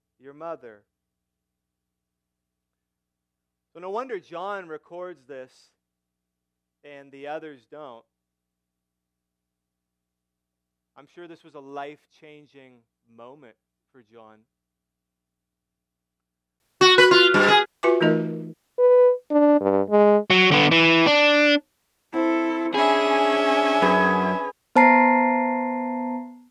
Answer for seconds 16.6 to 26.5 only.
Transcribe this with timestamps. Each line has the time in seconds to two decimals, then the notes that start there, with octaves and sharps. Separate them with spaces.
16.81 F#4
16.98 B4
17.11 F4
17.34 G2
17.48 G#4
17.83 F4 F#4 B4 E5 G#5 D6
18.01 E3 A3 D#4 F4 A#4 D#5
18.79 B4
19.31 D4
19.61 G2
19.90 G#3
20.30 F#3
20.52 D3 B3
20.72 E3
21.06 D4
22.14 C4 E4 A4
22.74 C#4 D4 G#4 E5 G#5 B5
23.82 F#2 G#4 B4
24.75 B3 C5 A5 A#5 C7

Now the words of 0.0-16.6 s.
your mother. So, no wonder John records this and the others don't. I'm sure this was a life changing moment for John.